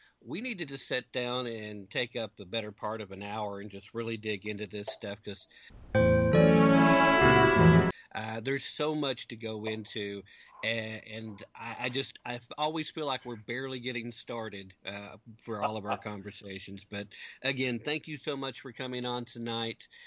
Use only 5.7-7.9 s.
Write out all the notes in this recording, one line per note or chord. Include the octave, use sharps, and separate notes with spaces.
E2 A2 C5 G5
E3 F#3 A3 C#4 A4 D5
E4
C#2 A#2 C4 F#4 G4
F2 A2 E3 F#3 G#3